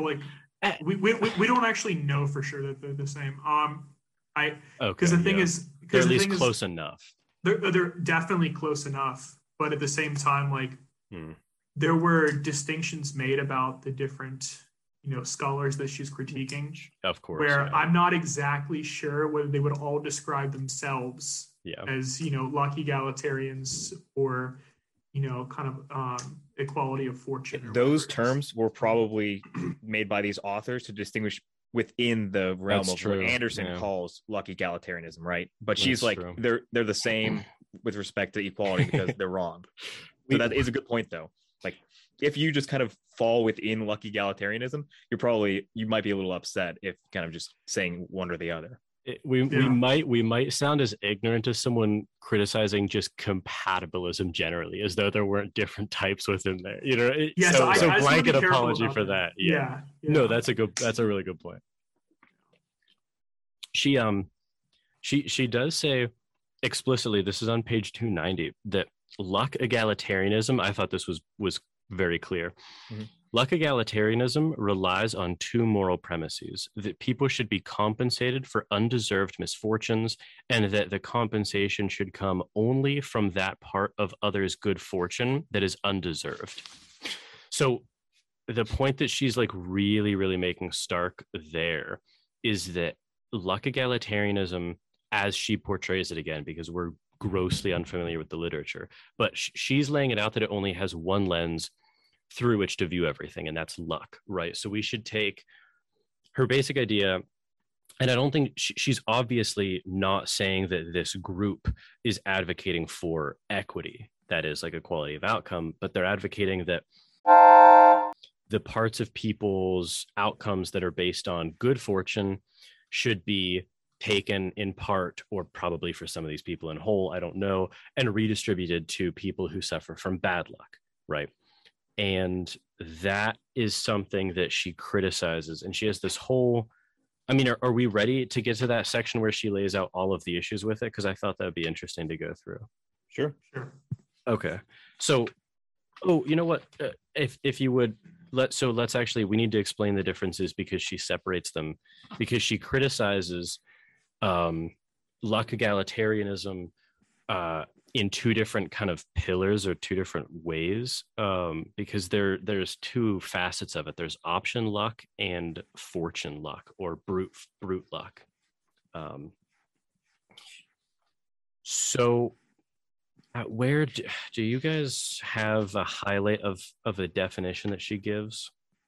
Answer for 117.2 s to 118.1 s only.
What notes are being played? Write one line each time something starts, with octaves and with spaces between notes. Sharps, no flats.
D#4 C5 F5 G5 A5